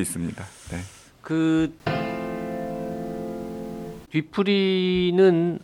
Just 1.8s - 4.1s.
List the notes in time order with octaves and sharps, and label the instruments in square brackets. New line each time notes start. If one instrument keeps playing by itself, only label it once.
[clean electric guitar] E3 F3 A3 C4 F4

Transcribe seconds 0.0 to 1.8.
있습니다. 네. 그